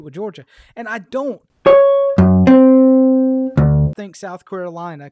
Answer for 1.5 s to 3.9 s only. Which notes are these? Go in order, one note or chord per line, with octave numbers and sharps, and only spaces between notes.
C#5
F#2
C4
D2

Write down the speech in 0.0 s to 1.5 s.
with Georgia? And I don't